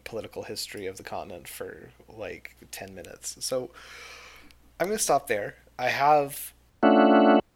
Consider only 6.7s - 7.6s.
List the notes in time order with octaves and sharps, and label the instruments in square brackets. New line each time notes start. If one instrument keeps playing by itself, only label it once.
[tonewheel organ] A3 C#4 D4 F4 E5 F#5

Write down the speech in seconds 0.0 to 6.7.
political history of the continent for like ten minutes. So I'm going to stop there. I have